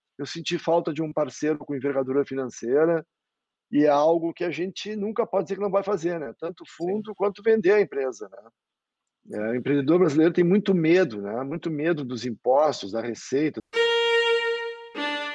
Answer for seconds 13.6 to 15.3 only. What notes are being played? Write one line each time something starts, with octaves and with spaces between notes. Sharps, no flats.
A#4
D4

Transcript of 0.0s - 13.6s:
eu senti falta de um parceiro com envergadura financeira e é algo que a gente nunca pode dizer que não vai fazer, né? Tanto fundo Sim. quanto vender a empresa, né? É, o empreendedor brasileiro tem muito medo, né? Muito medo dos impostos, da receita,